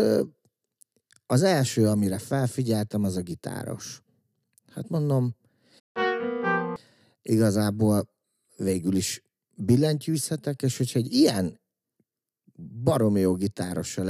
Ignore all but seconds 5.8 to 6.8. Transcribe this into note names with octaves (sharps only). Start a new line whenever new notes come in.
A#3 F#4
B3
F3 G4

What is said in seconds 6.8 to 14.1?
igazából végül is billentyűzhetek, és hogyha egy ilyen baromi jó gitárossal